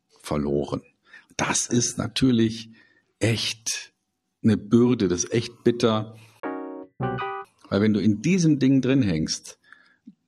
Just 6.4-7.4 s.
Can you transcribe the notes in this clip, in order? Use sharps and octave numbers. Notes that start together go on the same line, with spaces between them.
C#4 D#4 F#4 A#4 C#5
C2 B2 F#3 C4 G4 F#6
G4 G5 B5 D6 D#6 F#6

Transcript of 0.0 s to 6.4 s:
verloren. Das ist natürlich echt eine Bürde, das ist echt bitter,